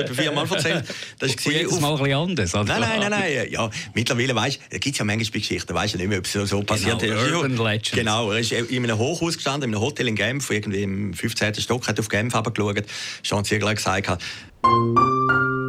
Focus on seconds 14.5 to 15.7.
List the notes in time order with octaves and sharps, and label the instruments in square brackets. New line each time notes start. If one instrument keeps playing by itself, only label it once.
[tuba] A#2 [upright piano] C6
[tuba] C3 [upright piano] D6
[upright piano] F6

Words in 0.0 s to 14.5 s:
etwa viermal erzählt. Das ist jetzt mal ein bisschen anders. Nein, nein, nein, nein, ja, mittlerweile weißt du, gibt es ja manchmal Geschichten, weißt du nicht mehr, ob es so, so passiert genau, ist. Urban Legends. Genau, er ist in einem Hochhaus gestanden, in einem Hotel in Genf, irgendwie im 15. Stock, hat auf Genf geschaut. Jean Ziegler hat gesagt,